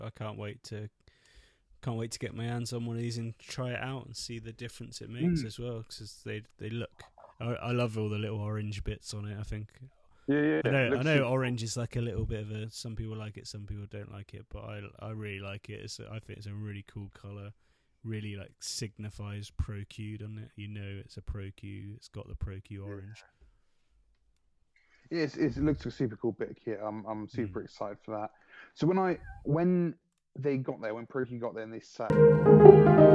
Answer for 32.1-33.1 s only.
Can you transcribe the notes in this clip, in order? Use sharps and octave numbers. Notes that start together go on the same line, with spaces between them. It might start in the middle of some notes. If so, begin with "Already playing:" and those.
Already playing: D#2 D3 G#3 A#4 C5
D#2 D3 G#3 G#4
G#4
G4
F4
D#4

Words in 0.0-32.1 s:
I can't wait to can't wait to get my hands on one of these and try it out and see the difference it makes mm. as well because they they look. I, I, love all the little orange bits on it. I think. Yeah, yeah. I know. I know. Orange is like a little bit of a. Some people like it. Some people don't like it. But I I really like it. It's, I think it's a really cool color. Really like signifies ProQ, doesn't it? You know, it's a ProQ. It's got the ProQ orange. Yeah. It's, it's, it looks like a super cool bit of kit. I'm I'm super mm. excited for that. So when I when they got there when ProQ got there and they set